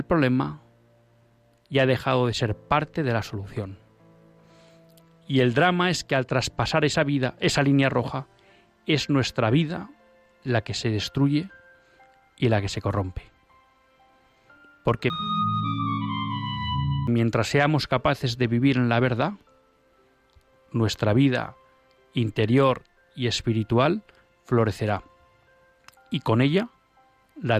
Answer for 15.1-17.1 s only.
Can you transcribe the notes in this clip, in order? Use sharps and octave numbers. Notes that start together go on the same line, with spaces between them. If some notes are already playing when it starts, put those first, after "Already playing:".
Already playing: E3 D#6
G#3
A2
D#6
C#4 D6
G#3 C#6
B5
A2 C6
C#3 B5
E2
C#3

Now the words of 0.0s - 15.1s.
problema y ha dejado de ser parte de la solución. Y el drama es que al traspasar esa vida, esa línea roja, es nuestra vida la que se destruye y la que se corrompe. Porque